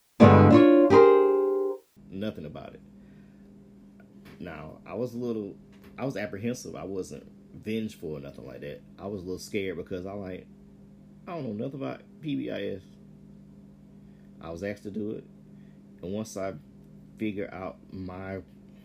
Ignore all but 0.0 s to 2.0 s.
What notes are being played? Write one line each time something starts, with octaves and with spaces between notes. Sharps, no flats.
G2 B2 D3 G#3 B3 D4
D4 F4 C#5
G4 G#4 A#4 C5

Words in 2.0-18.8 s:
Nothing about it. Now I was a little I was apprehensive. I wasn't vengeful or nothing like that. I was a little scared because I like I don't know nothing about PBIS. I was asked to do it, and once I figure out my